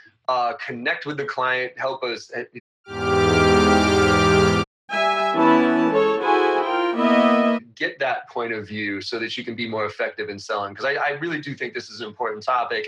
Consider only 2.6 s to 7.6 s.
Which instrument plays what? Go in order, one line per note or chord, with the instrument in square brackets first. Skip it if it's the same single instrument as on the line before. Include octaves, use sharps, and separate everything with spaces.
[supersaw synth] E2 G#2 G4 D6 F6
[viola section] G3 E5 G#5
E3 B3 C#4 E4 A5
G#3 A4 C#5
E4 F#4 G#4 A4 C5 G#5
F4 A#4 G5
A#3 B3 E4 D#5 E5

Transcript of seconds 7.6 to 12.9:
get that point of view so that you can be more effective in selling. Because I, I, really do think this is an important topic.